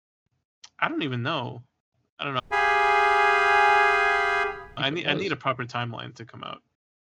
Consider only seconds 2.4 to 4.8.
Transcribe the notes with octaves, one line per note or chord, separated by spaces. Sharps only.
G4 G#4 F5 G#5 B5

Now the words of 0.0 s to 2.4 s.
I don't even know. I don't know.